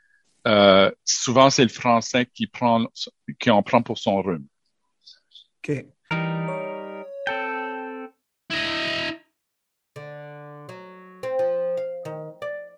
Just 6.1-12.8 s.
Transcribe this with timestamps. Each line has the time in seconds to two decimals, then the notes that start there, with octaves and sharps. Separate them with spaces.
6.11 E3 G3 D#4 A#4
6.48 C#5
7.27 C4 A4 G5
8.50 E4 D#5
9.96 D3
10.69 F#3
11.23 C4
11.39 F3
11.77 F5
12.05 D#3
12.42 D5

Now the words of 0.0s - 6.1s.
euh, souvent c'est le français qui prend, qui en prend pour son rhume. Ok.